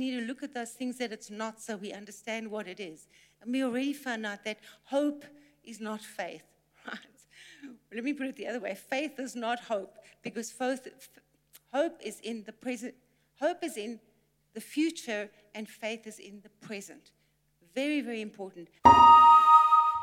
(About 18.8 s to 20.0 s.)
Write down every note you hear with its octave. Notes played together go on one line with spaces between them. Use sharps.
A#5 D#6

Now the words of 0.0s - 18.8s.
need to look at those things that it's not so we understand what it is. And we already found out that hope is not faith, right? Let me put it the other way faith is not hope because faith, hope is in the present, hope is in the future, and faith is in the present. Very, very important.